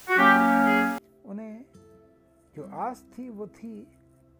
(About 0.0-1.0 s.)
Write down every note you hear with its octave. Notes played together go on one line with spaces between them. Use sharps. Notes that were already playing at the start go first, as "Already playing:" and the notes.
F#4
F#3 A#3 C#4 G4
G#4